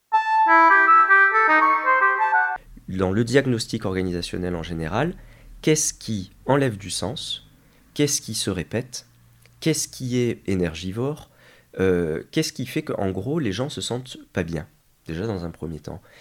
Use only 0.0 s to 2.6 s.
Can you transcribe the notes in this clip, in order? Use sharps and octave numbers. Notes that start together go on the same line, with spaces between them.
A5
E4
G4
E6
G4
A4
D#4
C#6
C5
G4
A5
F#5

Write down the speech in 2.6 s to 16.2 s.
Dans le diagnostic organisationnel en général, qu'est-ce qui enlève du sens, qu'est-ce qui se répète, qu'est-ce qui est énergivore, euh, qu'est-ce qui fait qu'en gros les gens se sentent pas bien, déjà dans un premier temps?